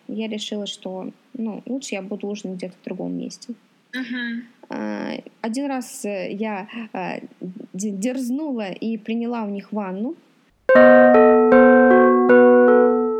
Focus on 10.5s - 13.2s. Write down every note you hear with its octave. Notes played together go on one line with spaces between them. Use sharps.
C5
B3 D#5
A4
B3 C5
F#4
B3 B4
A4